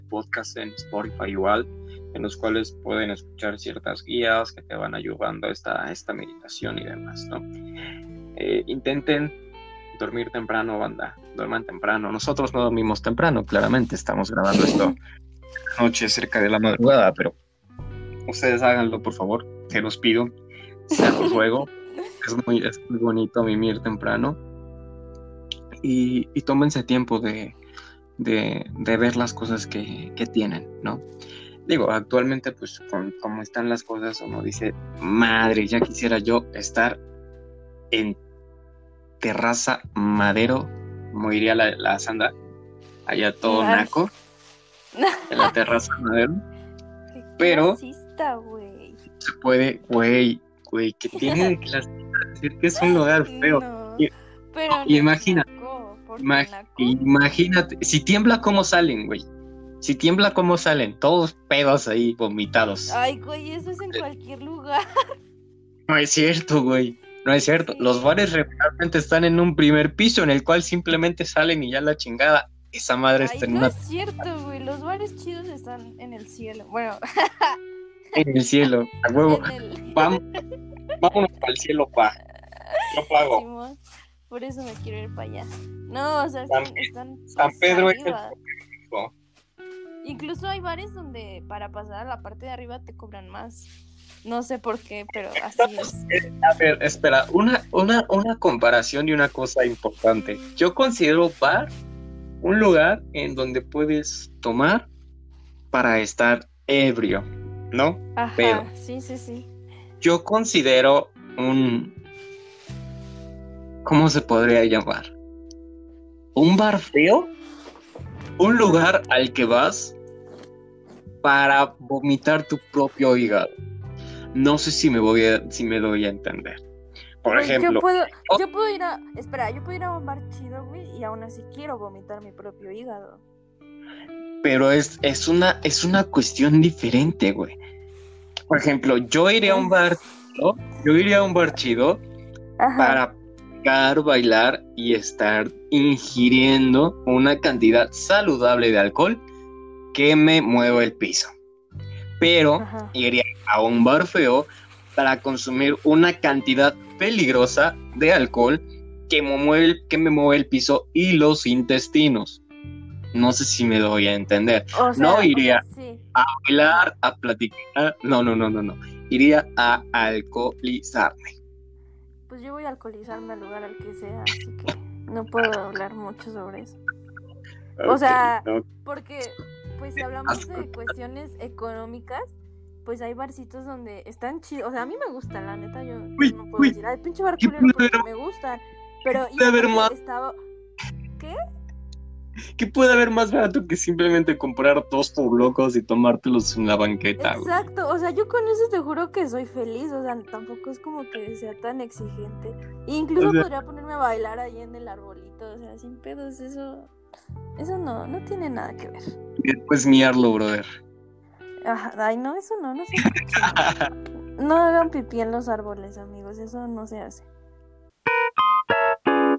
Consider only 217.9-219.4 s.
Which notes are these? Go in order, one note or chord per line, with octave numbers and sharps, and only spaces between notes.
A#4 B4
C6 D#6
A#4 C#5 E5 A5
C#4 F4 G#4 B4 D5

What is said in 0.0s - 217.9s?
podcast en Spotify igual, en los cuales pueden escuchar ciertas guías que te van ayudando a esta, esta meditación y demás, ¿no? Eh, intenten dormir temprano, banda. Duerman temprano. Nosotros no dormimos temprano, claramente. Estamos grabando esto noche cerca de la madrugada, pero ustedes háganlo, por favor. Se los pido. Se los ruego. es, muy, es muy bonito mimir temprano. Y, y tómense tiempo de, de, de, ver las cosas que, que tienen, ¿no? Digo, actualmente, pues, con cómo están las cosas, uno dice, madre, ya quisiera yo estar en terraza madero, como diría la, la Sandra, allá todo naco, en la terraza madero. Pero se puede, güey, güey, que tiene de decir que es un lugar feo. imagínate, imagínate, si tiembla, ¿cómo salen, güey? Si tiembla, ¿cómo salen? Todos pedos ahí, vomitados. Ay, güey, eso es en cualquier lugar. No es cierto, güey. No es cierto. Los bares realmente están en un primer piso en el cual simplemente salen y ya la chingada. esa madre Ay, está en no una es cierto, güey. Los bares chidos están en el cielo. Bueno, en el cielo, a huevo. el. Vamos, vámonos para el cielo, pa. Yo pago. Simón, Por eso me quiero ir para allá. No, o sea, están. San- están San Pedro es el. Incluso hay bares donde para pasar a la parte de arriba te cobran más. No sé por qué, pero así es. A ver, espera, una, una, una comparación y una cosa importante. Yo considero bar un lugar en donde puedes tomar para estar ebrio, ¿no? Ajá, Pero- sí, sí, sí. Yo considero un... ¿Cómo se podría llamar? ¿Un bar feo? Un lugar al que vas para vomitar tu propio hígado. No sé si me voy a, si me doy a entender. Por ejemplo, Yo puedo, oh. yo puedo ir a. Espera, yo puedo ir a un bar chido, güey, y aún así quiero vomitar mi propio hígado. pero es, es, una, es una cuestión diferente, güey. Por ejemplo, yo iré a un bar chido, yo iría a un bar chido Ajá. para picar, bailar y estar ingiriendo una cantidad saludable de alcohol que me mueva el piso. Pero Ajá. iría a un bar feo para consumir una cantidad peligrosa de alcohol que me mueve el, que me mueve el piso y los intestinos. No sé si me doy a entender. O sea, no o iría. sea, sí. A bailar, a platicar. No, no, no, no, no. Iría a alcoholizarme. Pues yo voy a alcoholizarme al lugar al que sea, así que no puedo hablar mucho sobre eso. O sea, Porque, pues si hablamos de cuestiones económicas, pues hay barcitos donde están chidos. O sea, a mí me gustan, la neta, yo Uy, no puedo uy. decir, ay, pinche bar ¿Qué culero me gustan. Pero y puede haber aparte más? estaba... ¿Qué? ¿Qué puede haber más barato que simplemente comprar dos por locos y tomártelos en la banqueta, güey? Exacto, o sea, yo con eso te juro que soy feliz, o sea, tampoco es como que sea tan exigente. E incluso O sea- podría ponerme a bailar ahí en el arbolito, o sea, sin pedos, eso... Eso no, no tiene nada que ver. Y después miarlo, brother. Ajá, ay, no, eso no, no se hace. No hagan pipí en los árboles, amigos, eso no se hace.